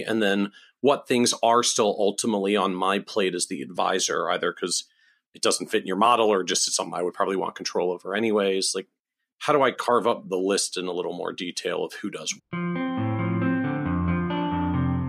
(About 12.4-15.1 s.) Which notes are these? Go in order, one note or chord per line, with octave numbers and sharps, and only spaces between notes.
F3
C4
A2
F3
C4
D3
F2
F3
D4
F2
C3